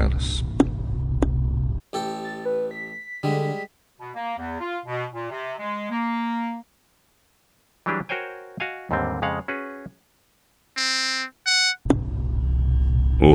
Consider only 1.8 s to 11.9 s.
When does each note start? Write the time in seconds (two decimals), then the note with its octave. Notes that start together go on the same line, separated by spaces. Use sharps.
1.93 A1 G4 A4
2.24 A6
2.45 B4
2.71 B6
3.23 D3 G3 G#3
4.00 B2
4.15 A#3
4.38 E2
4.60 F4
4.86 B2
5.13 A#2
5.30 C3
5.58 G#3
5.90 A#3
7.86 E3 F#3 G3 D4 G4 G#4
8.09 F#4 A#4 C5 C#5 G5 G#5
8.60 F#4 D#5 F5 G#5
8.91 D#2 G#2 D3 G3 C4
9.22 F2 C#3 G#3 F5 F#5
9.48 C#4 F#4 G#4 B4
10.77 C4
11.46 F#5